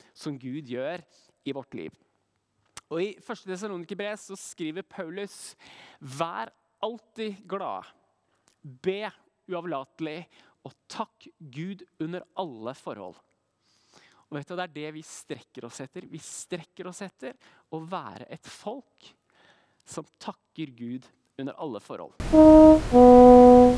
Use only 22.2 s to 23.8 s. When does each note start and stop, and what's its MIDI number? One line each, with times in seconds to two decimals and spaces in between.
22.34 22.73 63
22.94 23.73 59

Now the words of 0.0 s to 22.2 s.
som Gud gjør i vårt liv. Og I 1. Tessalonikerbrev så skriver Paulus.: Vær alltid glad. Be uavlatelig, og takk Gud under alle forhold. Og vet du, Det er det vi strekker oss etter. Vi strekker oss etter å være et folk som takker Gud under alle forhold.